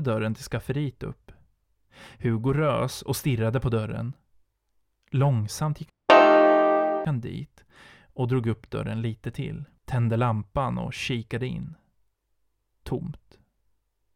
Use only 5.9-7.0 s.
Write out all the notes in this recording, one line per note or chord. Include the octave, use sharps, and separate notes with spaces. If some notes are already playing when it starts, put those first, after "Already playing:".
F3 A3 D#4 G4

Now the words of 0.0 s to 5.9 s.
dörren till skafferiet upp. Hugo rös och stirrade på dörren. Långsamt gick